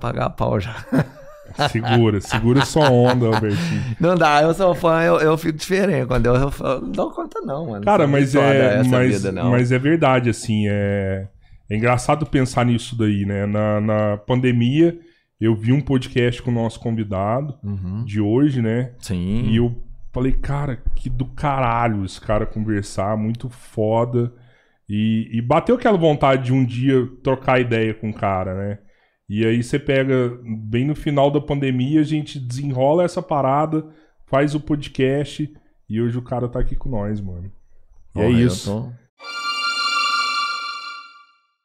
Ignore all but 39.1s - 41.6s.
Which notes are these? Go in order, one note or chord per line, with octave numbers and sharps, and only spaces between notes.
D6 F6